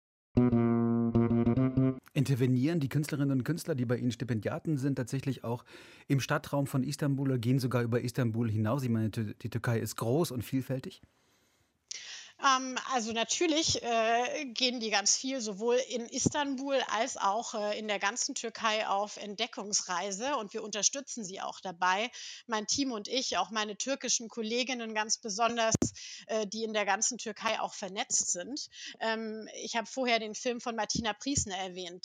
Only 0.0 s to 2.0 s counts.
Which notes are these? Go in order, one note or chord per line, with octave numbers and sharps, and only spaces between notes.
B2
A#2
A#2
A#2
A#2
C3
C3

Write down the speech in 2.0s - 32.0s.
intervenieren die Künstlerinnen und Künstler, die bei Ihnen Stipendiaten sind, tatsächlich auch im Stadtraum von Istanbul oder gehen sogar über Istanbul hinaus? Ich meine, die Türkei ist groß und vielfältig. Ähm, also natürlich äh, gehen die ganz viel sowohl in Istanbul als auch äh, in der ganzen Türkei auf Entdeckungsreise und wir unterstützen sie auch dabei. Mein Team und ich, auch meine türkischen Kolleginnen ganz besonders, äh, die in der ganzen Türkei auch vernetzt sind. Ähm, ich habe vorher den Film von Martina Priesner erwähnt.